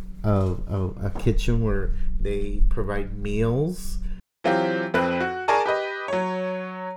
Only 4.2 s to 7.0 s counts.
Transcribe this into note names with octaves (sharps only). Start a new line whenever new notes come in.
E3 F#3 C4 F4 G4
F2 C4 B4 F#6
F#4
G#4 A#4 D5 G#5 A5 C#6
G4 B4 D#5
F#3 C#5